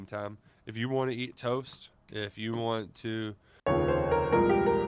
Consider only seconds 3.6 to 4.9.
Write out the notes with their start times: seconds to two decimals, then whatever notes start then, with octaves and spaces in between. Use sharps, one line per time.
3.66 F1 D#2 C#3 F3 C#5
3.88 C5
4.11 A#4
4.32 C2 A#2 F3 G#3 A#4
4.49 G4
4.66 A#4